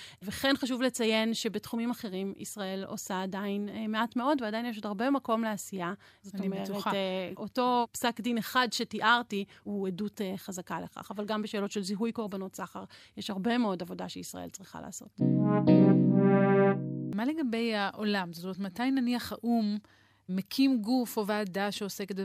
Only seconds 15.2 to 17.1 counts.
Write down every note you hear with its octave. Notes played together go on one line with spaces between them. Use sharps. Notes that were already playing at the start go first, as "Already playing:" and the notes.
Already playing: C#3 F#3 B3 D#4
G#3
C#3 F#3 G3 B3 D#4
G3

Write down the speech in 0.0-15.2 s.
וכן חשוב לציין שבתחומים אחרים ישראל עושה עדיין מעט מאוד, ועדיין יש עוד הרבה מקום לעשייה. זאת אומרת, בטוחה. אותו פסק דין אחד שתיארתי הוא עדות חזקה לכך. אבל גם בשאלות של זיהוי קורבנות סחר, יש הרבה מאוד עבודה שישראל צריכה לעשות.